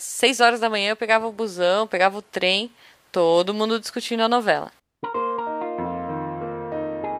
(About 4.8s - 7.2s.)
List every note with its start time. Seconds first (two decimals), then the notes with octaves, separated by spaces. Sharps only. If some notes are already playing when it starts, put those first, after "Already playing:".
5.04 A#4
5.14 A#3 C5
5.38 A#4
5.47 D#4
5.61 F4
5.78 F2
5.85 F4
6.08 D#3
6.41 A#3
6.72 D#4
7.04 G#4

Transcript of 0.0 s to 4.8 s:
Seis horas da manhã eu pegava o busão, pegava o trem, todo mundo discutindo a novela.